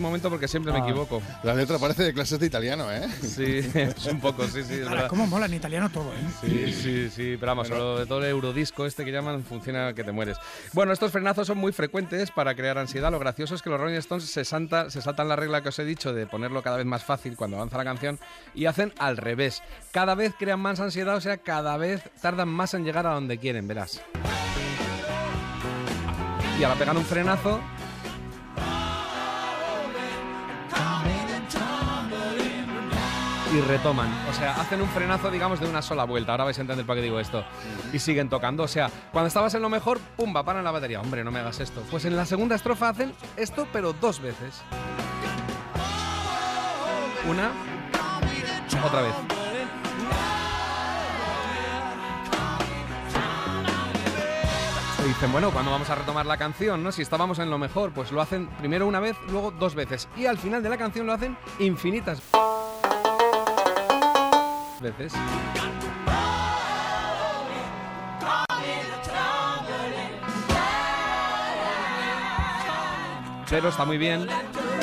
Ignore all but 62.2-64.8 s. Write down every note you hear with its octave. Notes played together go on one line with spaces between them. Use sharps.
A3
G3
G#3
A3
A#3
A3
A3
G3
F#3
G3
C#4
D4
C#4
D4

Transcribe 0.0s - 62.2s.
momento porque siempre me Ah. equivoco. La letra parece de clases de italiano, ¿eh? Sí, es un poco, sí, sí, es Ahora, verdad. ¿Cómo mola en italiano todo, eh? Sí, sí, sí, pero vamos, solo de todo el eurodisco este que llaman funciona que te mueres. Bueno, estos frenazos son muy frecuentes para crear ansiedad. Lo gracioso es que los Rolling Stones se, santa- se saltan la regla que os he dicho de ponerlo cada vez más fácil cuando avanza la canción y hacen al revés. Cada vez crean más ansiedad, o sea, cada vez tardan más en llegar a donde quieren, verás. Y ahora pegan un frenazo y retoman. O sea, hacen un frenazo, digamos, de una sola vuelta. Ahora vais a entender para qué digo esto. Y siguen tocando. O sea, cuando estabas en lo mejor, pumba, paran la batería. Hombre, no me hagas esto. Pues en la segunda estrofa hacen esto, pero dos veces. Una, otra vez. Y dicen, bueno, cuando vamos a retomar la canción, ¿no? Si estábamos en lo mejor, pues lo hacen primero una vez, luego dos veces. Y al final de la canción lo hacen infinitas